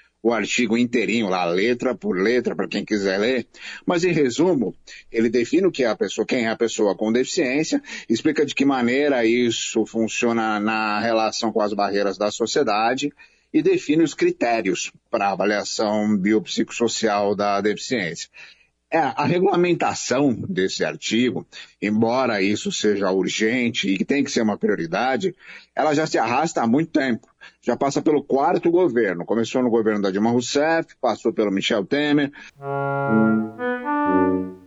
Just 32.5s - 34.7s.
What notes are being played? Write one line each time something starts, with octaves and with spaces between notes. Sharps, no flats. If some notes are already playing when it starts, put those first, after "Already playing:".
C#3
A2
B3
D4
F#2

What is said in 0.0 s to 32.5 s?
o artigo inteirinho lá, letra por letra, para quem quiser ler. Mas em resumo, ele define o que é a pessoa, quem é a pessoa com deficiência, explica de que maneira isso funciona na relação com as barreiras da sociedade e define os critérios para avaliação biopsicossocial da deficiência. É, a regulamentação desse artigo, embora isso seja urgente e que tem que ser uma prioridade, ela já se arrasta há muito tempo. Já passa pelo quarto governo. Começou no governo da Dilma Rousseff, passou pelo Michel Temer,